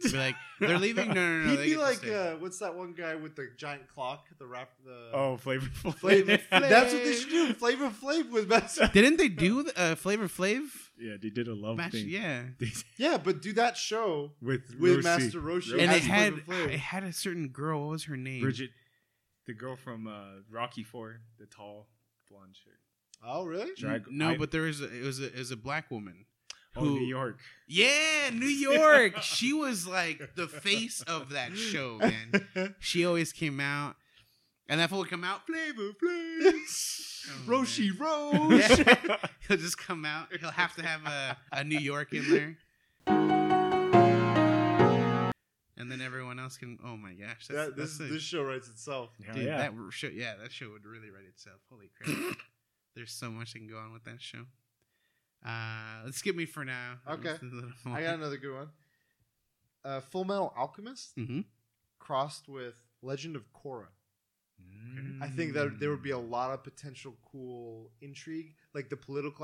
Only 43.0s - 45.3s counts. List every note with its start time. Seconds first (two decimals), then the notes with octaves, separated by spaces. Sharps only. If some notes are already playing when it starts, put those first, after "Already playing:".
43.07 D#3 G#3 D#4 F#4 F#5
43.28 F#4 F#5
43.50 F#4 F#5
43.72 F#4 F#5
43.93 A#2 F3 G#3 C#4 F4 F5
44.36 D#4 D#5
44.79 B2 F#3 A#3 G#4